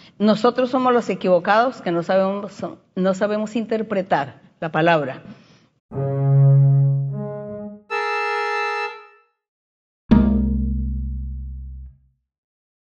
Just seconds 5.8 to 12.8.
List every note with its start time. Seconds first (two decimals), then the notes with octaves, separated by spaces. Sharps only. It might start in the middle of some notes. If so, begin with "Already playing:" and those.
5.94 C#3
7.13 G#3
7.90 G#4 A#4 A5 E6
10.11 C2 G#3 A#3